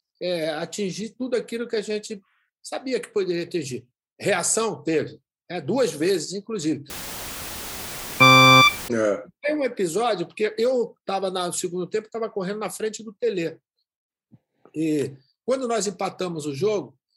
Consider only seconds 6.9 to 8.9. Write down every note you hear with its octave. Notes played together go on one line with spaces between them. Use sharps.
C3 D6